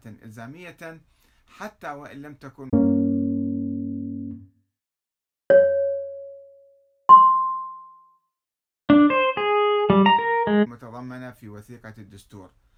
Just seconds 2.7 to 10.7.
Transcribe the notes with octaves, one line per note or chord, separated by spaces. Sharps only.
G2 A#3 C#4
C#5
C6
D4
C5
G#4
G3
A#5
A#4
G#3